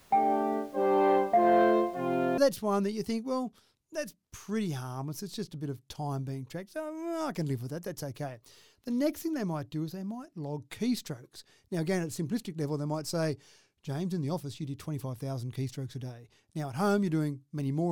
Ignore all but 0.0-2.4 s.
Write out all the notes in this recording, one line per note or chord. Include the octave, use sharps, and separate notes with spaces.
A3 D4 G4 G5
G3 D4 G4 C5
A3 F4 C5 F5
C3 F3 C4 F4